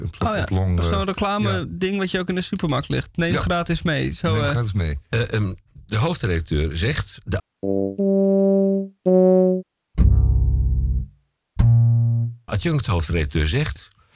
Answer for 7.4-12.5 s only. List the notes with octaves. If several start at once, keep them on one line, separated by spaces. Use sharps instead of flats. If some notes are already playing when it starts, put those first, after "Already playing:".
G2
G3
F#3
G1 C2
A#2